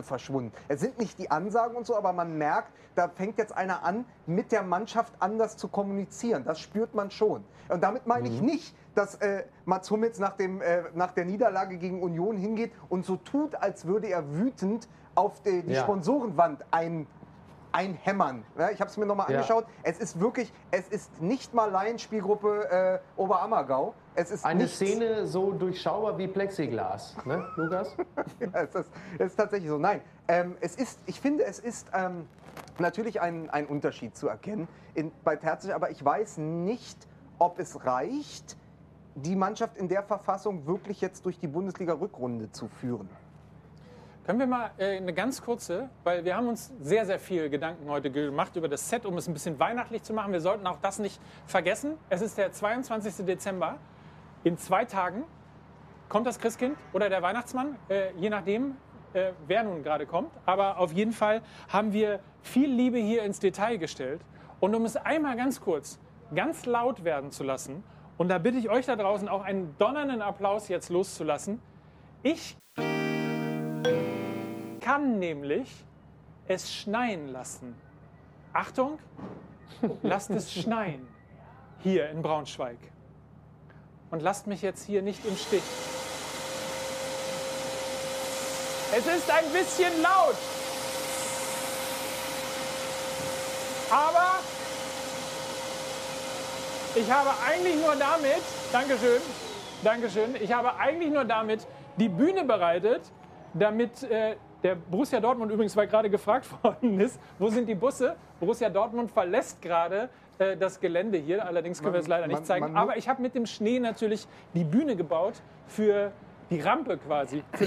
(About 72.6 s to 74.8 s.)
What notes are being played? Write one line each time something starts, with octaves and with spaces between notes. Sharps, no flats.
D#3 A#3 C#4 G4
A2 C#3 G3 B4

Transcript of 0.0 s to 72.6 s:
verschwunden. Es sind nicht die Ansagen und so, aber man merkt, da fängt jetzt einer an, mit der Mannschaft anders zu kommunizieren. Das spürt man schon. Und damit meine Mhm. ich nicht, dass äh, Mats Hummels nach, dem, äh, nach der Niederlage gegen Union hingeht und so tut, als würde er wütend auf die, die Ja. Sponsorenwand ein, einhämmern. Ja, ich habe es mir nochmal Ja. angeschaut. Es ist wirklich, es ist nicht mal Laienspielgruppe äh, Oberammergau. Es ist Eine nichts- Szene so durchschaubar wie Plexiglas, ne, Lukas? ja, es, ist, es ist tatsächlich so. Nein, ähm, es ist, ich finde, es ist ähm, natürlich ein, ein Unterschied zu erkennen in, bei Terzic, aber ich weiß nicht, ob es reicht, die Mannschaft in der Verfassung wirklich jetzt durch die Bundesliga-Rückrunde zu führen. Können wir mal äh, eine ganz kurze, weil wir haben uns sehr, sehr viel Gedanken heute gemacht über das Set, um es ein bisschen weihnachtlich zu machen. Wir sollten auch das nicht vergessen. Es ist der 22. Dezember. In zwei Tagen kommt das Christkind oder der Weihnachtsmann, äh, je nachdem, äh, wer nun gerade kommt. Aber auf jeden Fall haben wir viel Liebe hier ins Detail gestellt. Und um es einmal ganz kurz, ganz laut werden zu lassen, und da bitte ich euch da draußen auch einen donnernden Applaus jetzt loszulassen. Ich